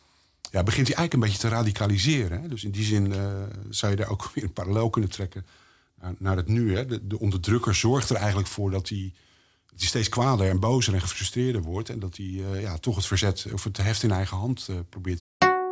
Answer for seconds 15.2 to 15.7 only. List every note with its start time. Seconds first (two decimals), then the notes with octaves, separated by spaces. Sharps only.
15.42 F#4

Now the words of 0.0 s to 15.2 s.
Ja, begint hij eigenlijk een beetje te radicaliseren. Hè? Dus in die zin eh, zou je daar ook weer een parallel kunnen trekken naar, naar het nu. Hè? De, de onderdrukker zorgt er eigenlijk voor dat hij, steeds kwader en bozer en gefrustreerder wordt... en dat hij eh, ja, toch het verzet of het heft in eigen hand probeert